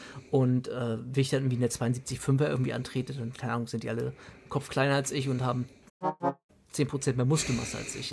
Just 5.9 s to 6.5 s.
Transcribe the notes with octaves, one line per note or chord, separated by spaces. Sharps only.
D#3 F#3
C#3 F3